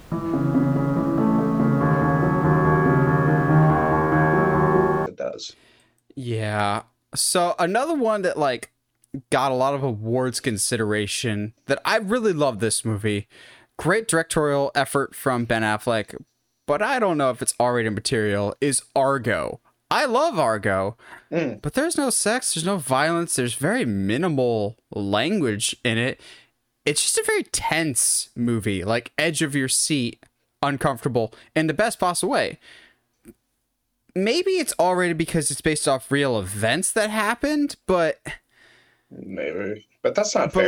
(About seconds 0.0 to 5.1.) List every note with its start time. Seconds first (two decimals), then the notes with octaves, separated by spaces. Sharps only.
0.12 E3
0.33 C#3
0.54 C#3
0.76 C#3
0.96 E3
1.17 A3
1.39 A3
1.59 C#3
1.80 D#2
2.02 D#2
2.22 F#3
2.43 D#2
2.65 D#2
2.85 C#3
3.07 D#2
3.27 D#2
3.49 D#3
3.69 D#2
3.91 D#2
4.12 D#2
4.33 F#3
4.54 D#2
4.75 F#3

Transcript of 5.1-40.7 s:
it does. Yeah. So another one that like got a lot of awards consideration that I really love this movie. Great directorial effort from Ben Affleck, but I don't know if it's R-rated material is Argo. I love Argo, Mm. but there's no sex, there's no violence, there's very minimal language in it. It's just a very tense movie, like edge of your seat, uncomfortable in the best possible way maybe it's already because it's based off real events that happened, but Maybe, but that's not but fair.